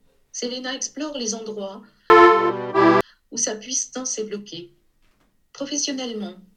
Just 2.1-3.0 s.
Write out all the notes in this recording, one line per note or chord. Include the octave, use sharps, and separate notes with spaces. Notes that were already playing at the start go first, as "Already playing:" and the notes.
Already playing: F4 A4
B2 G3
B2 G3 E4 G4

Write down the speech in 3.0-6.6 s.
où sa puissance est bloquée. Professionnellement,